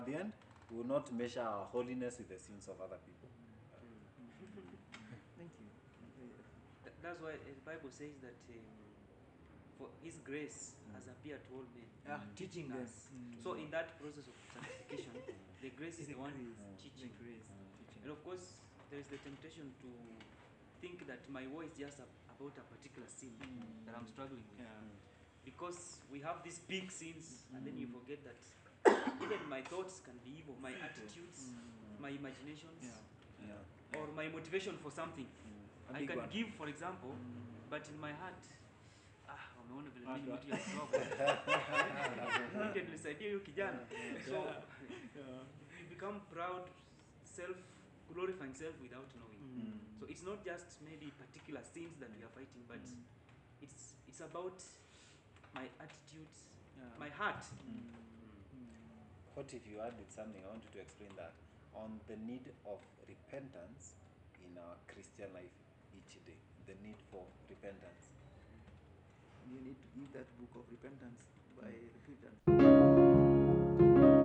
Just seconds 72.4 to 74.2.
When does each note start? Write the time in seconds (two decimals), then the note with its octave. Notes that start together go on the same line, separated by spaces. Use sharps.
72.47 C#2 F4
72.59 C#4
72.64 D#4
72.80 C#3 F3
72.97 F4
73.14 C#2
73.47 C#3 F3
73.79 C#2 F4
73.96 C#4
74.02 D#4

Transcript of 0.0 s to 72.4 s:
the end, we will not measure our holiness with the sins of other people. Thank you. Th- That's why the Bible says that um, for His grace has appeared to all men, Yeah, teaching them. us. Mm. So in that process of sanctification, the grace is The the one grace. teaching. The grace. And of course, there is the temptation to think that my war is just a, about a particular sin Mm. that I'm struggling with. Yeah. Because we have these big sins, and then you Mm. forget that even my thoughts can be evil, my attitudes, Mm. my imaginations, Yeah. Yeah. or my motivation for something. I can one. give, for example, Mm. but in my heart ah, wameona vile mimi mtu ya. Mungu nilisaidia huyo kijana. So you become proud, self glorifying self without knowing. Mm. So it's not just maybe particular sins that we are fighting, but Mm. it's it's about my attitudes, Yeah. my heart. Mm. What if you added something? I want you to explain that on the need of repentance in our Christian life each day. The need for repentance. You need to give that book of repentance by repentance.